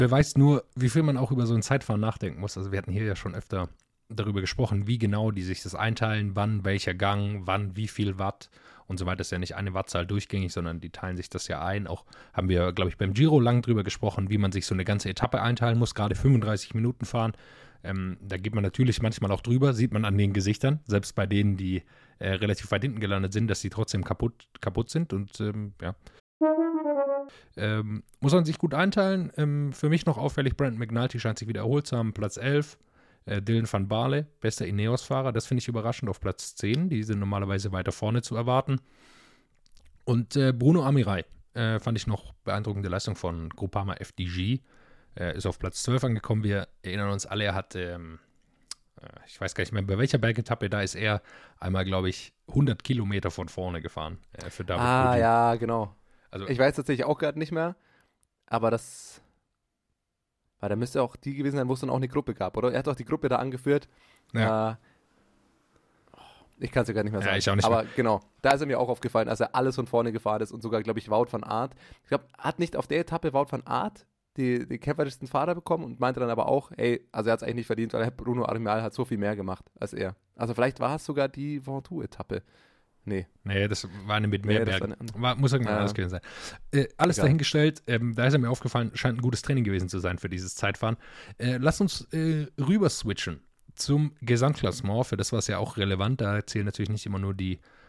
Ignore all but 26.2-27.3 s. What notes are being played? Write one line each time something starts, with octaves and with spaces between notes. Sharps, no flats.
D#4
E4
D#4
D4
C#4
C#4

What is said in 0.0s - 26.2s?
Beweist nur, wie viel man auch über so ein Zeitfahren nachdenken muss. Also wir hatten hier ja schon öfter darüber gesprochen, wie genau die sich das einteilen, wann welcher Gang, wann wie viel Watt und so weiter. Das ist ja nicht eine Wattzahl durchgängig, sondern die teilen sich das ja ein. Auch haben wir, glaube ich, beim Giro lang drüber gesprochen, wie man sich so eine ganze Etappe einteilen muss, gerade 35 Minuten fahren. Ähm, da geht man natürlich manchmal auch drüber, sieht man an den Gesichtern, selbst bei denen, die äh, relativ weit hinten gelandet sind, dass sie trotzdem kaputt, kaputt sind. Und ähm, ja,